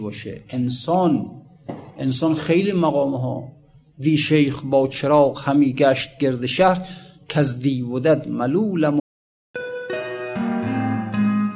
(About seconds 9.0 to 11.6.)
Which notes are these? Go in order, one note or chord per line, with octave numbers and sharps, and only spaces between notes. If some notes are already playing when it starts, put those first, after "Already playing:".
B4
F#4 D#5
G3 A#3
A2 C4
G#3